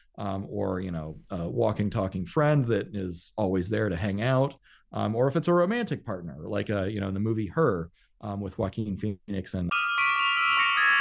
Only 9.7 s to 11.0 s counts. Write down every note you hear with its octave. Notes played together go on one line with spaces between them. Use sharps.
D6 D#6 F6 D#7
C#6 B6 D7 D#7
C#6 F7
E6
C#6 D6 A#6 C#7
D#6 E6 G#6 A6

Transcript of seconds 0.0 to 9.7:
um, or you know, a walking, talking friend that is always there to hang out, um, or if it's a romantic partner, like uh, you know, in the movie Her um, with Joaquin Phoenix and